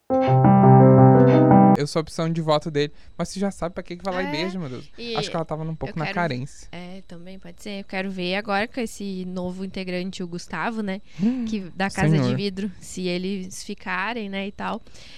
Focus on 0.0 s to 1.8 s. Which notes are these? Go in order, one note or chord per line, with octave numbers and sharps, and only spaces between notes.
C4
C3
G3
C3
C4
C3
B3
D#4
G3